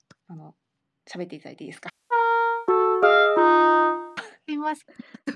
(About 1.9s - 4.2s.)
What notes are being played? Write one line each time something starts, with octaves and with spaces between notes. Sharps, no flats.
A#4
F#4 A4
G#4 D#5 F5 E6
D#4 F4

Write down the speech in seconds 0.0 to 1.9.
あの、喋っていただいていいですか？